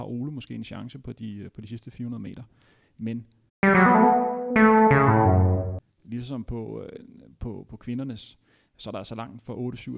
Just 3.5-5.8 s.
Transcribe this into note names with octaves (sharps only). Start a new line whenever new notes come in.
G3
F#3
B3
A3
B3
A3
C#3
A2
F#2